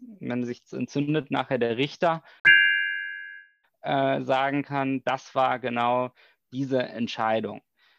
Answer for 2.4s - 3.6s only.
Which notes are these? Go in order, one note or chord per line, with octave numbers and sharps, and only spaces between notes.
G6 G#6 C7 D7 F7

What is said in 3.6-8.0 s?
äh, sagen kann, das war genau diese Entscheidung.